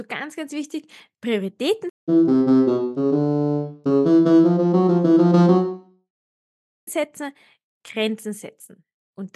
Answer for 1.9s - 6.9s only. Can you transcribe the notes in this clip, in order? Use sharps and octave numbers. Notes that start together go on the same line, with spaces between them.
E3
C3
C3
B2
C#3
D3
C#3
E3
E3
F3
F3
F#3
F3
E3
F3
F3
F#3